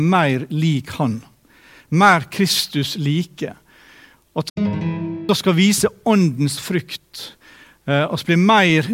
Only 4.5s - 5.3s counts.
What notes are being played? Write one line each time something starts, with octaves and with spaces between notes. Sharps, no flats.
G#3
G#2
D#3
E3